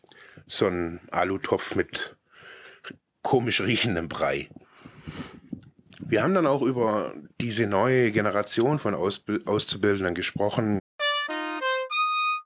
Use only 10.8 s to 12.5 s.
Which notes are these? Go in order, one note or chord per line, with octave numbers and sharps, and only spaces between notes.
D5
D#4 F4 D#5
C5
D#6